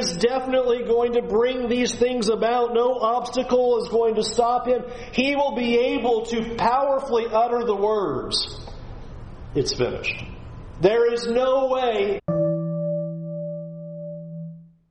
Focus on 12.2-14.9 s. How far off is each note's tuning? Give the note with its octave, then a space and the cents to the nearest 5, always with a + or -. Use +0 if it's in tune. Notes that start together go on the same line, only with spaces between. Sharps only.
E3 +0 D5 +0